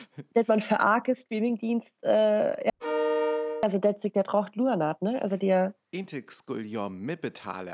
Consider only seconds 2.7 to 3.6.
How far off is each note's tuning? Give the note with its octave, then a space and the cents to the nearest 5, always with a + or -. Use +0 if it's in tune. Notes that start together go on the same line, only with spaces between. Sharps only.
D#4 -35 A#4 +0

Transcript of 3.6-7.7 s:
also das sich der braucht Luren hat, ne? Also der, Intig skul ja mitbetale,